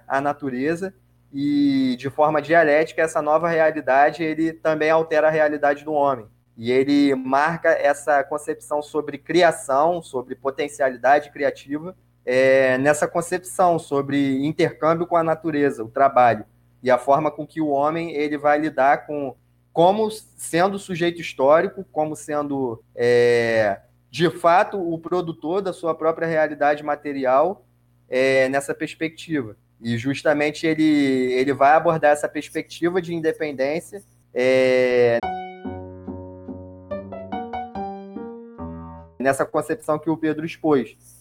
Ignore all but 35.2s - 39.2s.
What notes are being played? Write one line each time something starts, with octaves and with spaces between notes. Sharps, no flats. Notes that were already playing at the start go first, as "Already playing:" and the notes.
F#3 F#5
F#2
F#2
F#2
G2 D5
E5
A#3 F#5
F#5
G3 G5
A#3
E2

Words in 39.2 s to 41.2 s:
nessa concepção que o Pedro expôs.